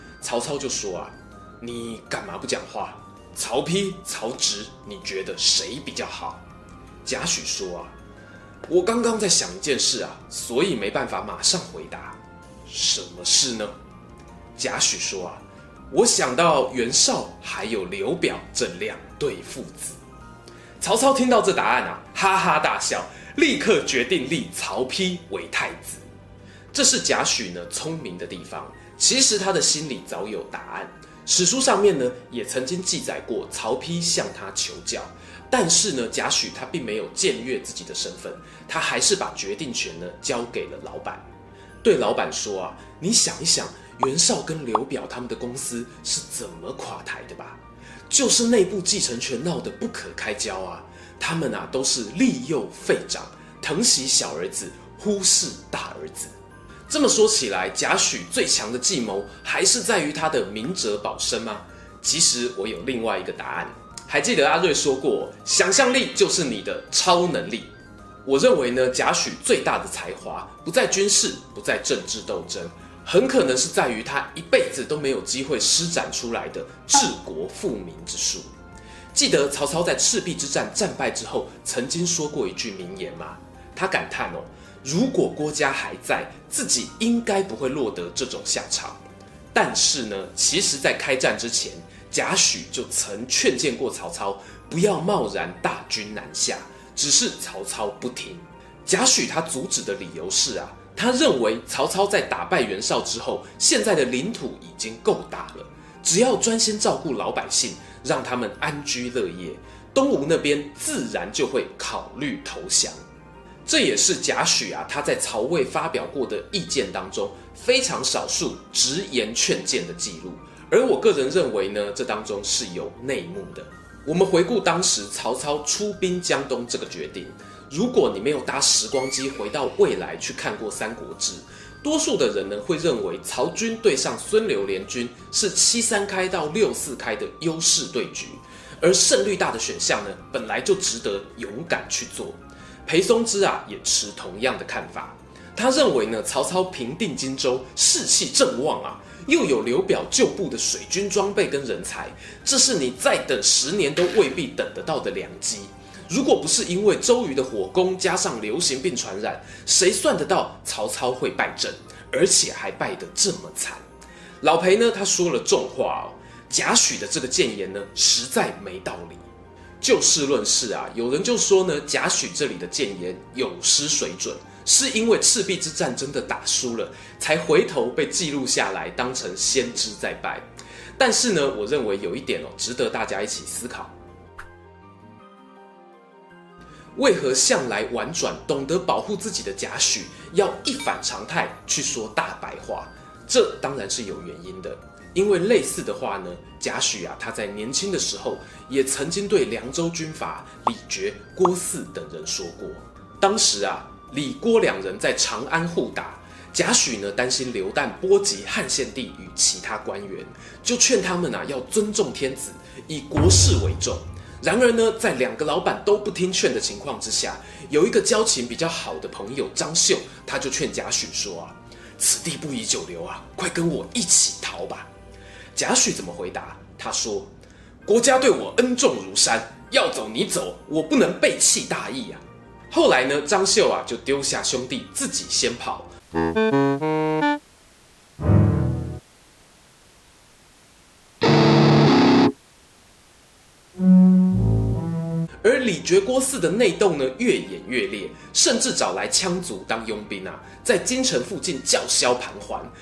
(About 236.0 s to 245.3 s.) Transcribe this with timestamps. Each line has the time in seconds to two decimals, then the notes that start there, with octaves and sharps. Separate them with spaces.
236.14 E2
236.35 A3
236.52 C#3
236.80 D#3
237.21 D4
238.21 E2 G#2 D3 D#3 F#3
238.53 B2
241.23 D3 A3 E4 F#4 A4 A#4
241.86 B3 C#4 F4 G#4
243.77 F#3
244.34 A1
244.76 E3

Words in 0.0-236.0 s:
曹操就说啊，你干嘛不讲话？曹丕、曹植，你觉得谁比较好？贾诩说啊，我刚刚在想一件事啊，所以没办法马上回答。什么事呢？贾诩说啊，我想到袁绍还有刘表这两对父子。曹操听到这答案啊，哈哈大笑，立刻决定立曹丕为太子。这是贾诩呢聪明的地方，其实他的心里早有答案。史书上面呢，也曾经记载过曹丕向他求教，但是呢，贾诩他并没有僭越自己的身份，他还是把决定权呢交给了老板，对老板说啊，你想一想，袁绍跟刘表他们的公司是怎么垮台的吧？就是内部继承权闹得不可开交啊，他们啊都是利诱废长，疼惜小儿子，忽视大儿子。这么说起来，贾诩最强的计谋还是在于他的明哲保身吗？其实我有另外一个答案。还记得阿瑞说过，想象力就是你的超能力。我认为呢，贾诩最大的才华不在军事，不在政治斗争，很可能是在于他一辈子都没有机会施展出来的治国富民之术。记得曹操在赤壁之战战败之后，曾经说过一句名言吗？他感叹哦。如果郭嘉还在，自己应该不会落得这种下场。但是呢，其实，在开战之前，贾诩就曾劝谏过曹操，不要贸然大军南下。只是曹操不听。贾诩他阻止的理由是啊，他认为曹操在打败袁绍之后，现在的领土已经够大了，只要专心照顾老百姓，让他们安居乐业，东吴那边自然就会考虑投降。这也是贾诩啊，他在曹魏发表过的意见当中非常少数直言劝谏的记录。而我个人认为呢，这当中是有内幕的。我们回顾当时曹操出兵江东这个决定，如果你没有搭时光机回到未来去看过《三国志》，多数的人呢会认为曹军对上孙刘联军是七三开到六四开的优势对局。而胜率大的选项呢，本来就值得勇敢去做。裴松之啊，也持同样的看法。他认为呢，曹操平定荆州，士气正旺啊，又有刘表旧部的水军装备跟人才，这是你再等十年都未必等得到的良机。如果不是因为周瑜的火攻加上流行病传染，谁算得到曹操会败阵，而且还败得这么惨？老裴呢，他说了重话哦。贾诩的这个谏言呢，实在没道理。就事论事啊，有人就说呢，贾诩这里的谏言有失水准，是因为赤壁之战真的打输了，才回头被记录下来，当成先知在拜。但是呢，我认为有一点哦，值得大家一起思考。为何向来婉转、懂得保护自己的贾诩，要一反常态去说大白话？这当然是有原因的。因为类似的话呢，贾诩啊，他在年轻的时候也曾经对凉州军阀李傕、郭汜等人说过。当时啊，李郭两人在长安互打，贾诩呢担心流弹波及汉献帝与其他官员，就劝他们啊要尊重天子，以国事为重。然而呢，在两个老板都不听劝的情况之下，有一个交情比较好的朋友张绣，他就劝贾诩说啊：“此地不宜久留啊，快跟我一起逃吧。”贾诩怎么回答？他说：“国家对我恩重如山，要走你走，我不能背弃大义啊。”后来呢，张绣啊就丢下兄弟自己先跑，